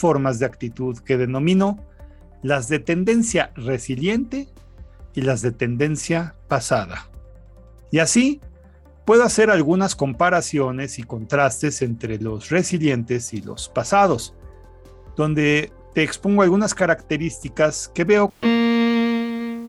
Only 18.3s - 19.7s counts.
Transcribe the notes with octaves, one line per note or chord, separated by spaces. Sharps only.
A#3